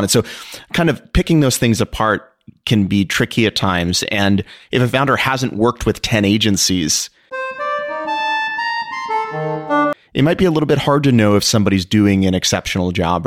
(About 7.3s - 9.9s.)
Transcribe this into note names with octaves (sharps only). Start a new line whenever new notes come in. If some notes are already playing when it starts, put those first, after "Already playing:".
C5
D5
D#4
A5
A#5
C6
A4
D#3
D4